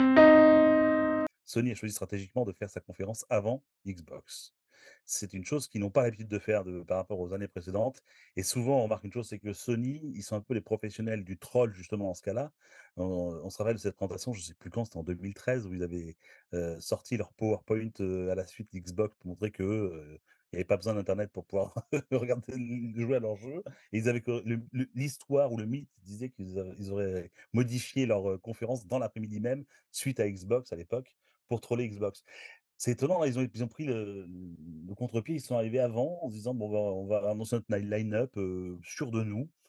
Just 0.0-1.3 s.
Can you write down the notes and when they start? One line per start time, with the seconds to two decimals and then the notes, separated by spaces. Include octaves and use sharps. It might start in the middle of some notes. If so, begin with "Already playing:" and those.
Already playing: C4
0.16 D#4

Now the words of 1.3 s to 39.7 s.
Sony a choisi stratégiquement de faire sa conférence avant Xbox. C'est une chose qu'ils n'ont pas l'habitude de faire par rapport aux années précédentes et souvent on remarque une chose, c'est que Sony, ils sont un peu les professionnels du troll justement en ce cas-là. On se rappelle de cette présentation, je sais plus quand, c'était en 2013 où ils avaient, heu, sorti leur PowerPoint, heu, à la suite d'Xbox pour montrer qu'eux, heu, il y avait pas besoin d'internet pour pouvoir regarder jouer à leur jeu et ils avaient que l'histoire ou le mythe disait qu'ils auraient modifié leur, heu, conférence dans l'après-midi même, suite à Xbox à l'époque, pour troller Xbox. C'est étonnant, là, ils ont ils ont pris le le contre-pied, ils sont arrivés avant en se disant: «Bon, bah, on va annoncer notre line-up, heu, sûr de nous».